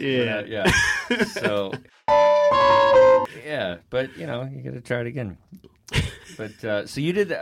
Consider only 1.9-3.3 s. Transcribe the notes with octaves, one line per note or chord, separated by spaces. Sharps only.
D5 A5 B5
C#5 C6
B5
A#5 C6
C5 A#5 C6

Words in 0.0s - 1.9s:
Yeah. Uh, yeah. so,